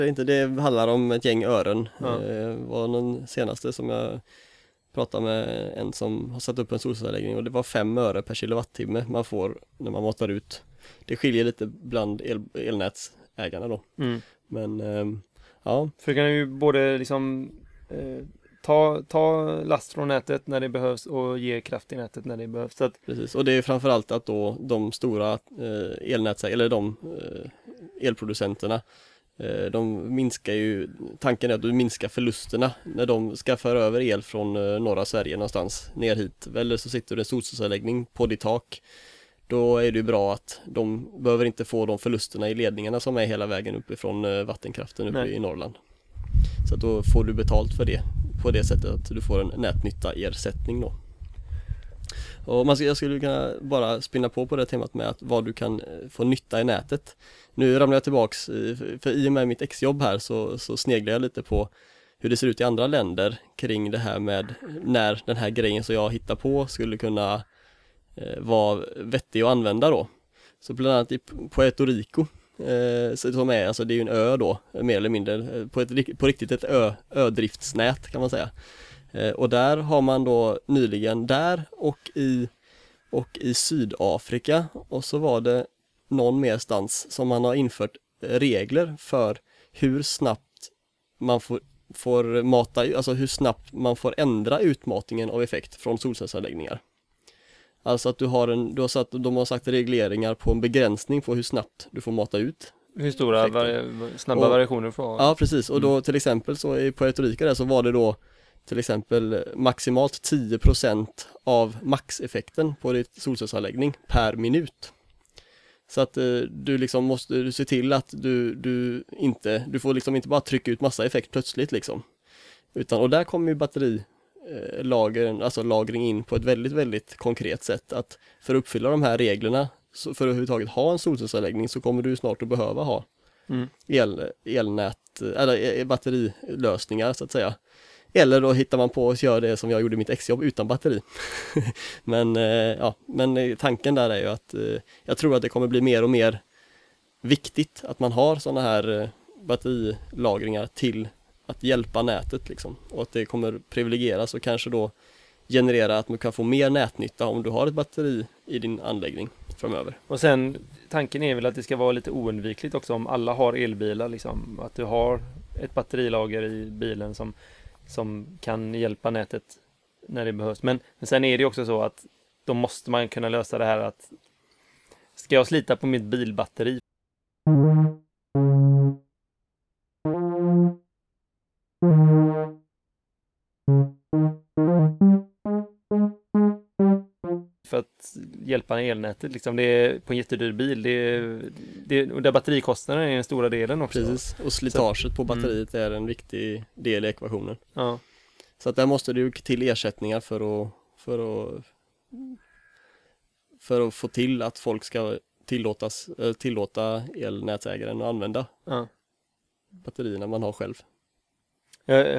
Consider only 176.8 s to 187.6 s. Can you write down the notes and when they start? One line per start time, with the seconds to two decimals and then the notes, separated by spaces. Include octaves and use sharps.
177.47 D#3
177.55 C#3
177.63 D#3
178.35 C#3
180.05 D#3
180.14 F3
181.82 F3
181.91 D#3
183.68 C#3
184.13 D#3
184.57 D#3
184.68 F3
184.79 D#3
185.01 G3
185.45 G#3
185.91 G#3
186.35 G#3
186.79 G3
187.24 F3